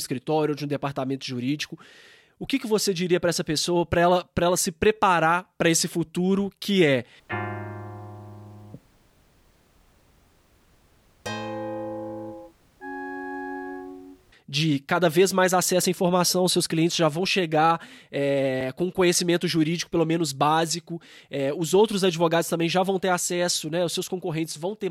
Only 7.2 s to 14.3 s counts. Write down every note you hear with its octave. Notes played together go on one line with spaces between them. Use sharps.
G#2 G3 F4 F#4 D#5
A2 C5 D#5 G#5
C#4 F#4 G#5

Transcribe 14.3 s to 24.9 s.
de cada vez mais acesso à informação, seus clientes já vão chegar é, com conhecimento jurídico, pelo menos básico, é, os outros advogados também já vão ter acesso, né, os seus concorrentes vão ter